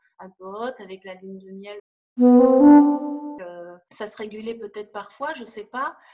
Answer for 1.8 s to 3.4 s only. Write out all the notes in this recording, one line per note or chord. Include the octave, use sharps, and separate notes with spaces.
B3
C4
D4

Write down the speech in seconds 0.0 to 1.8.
un peu hautes avec la lune de miel.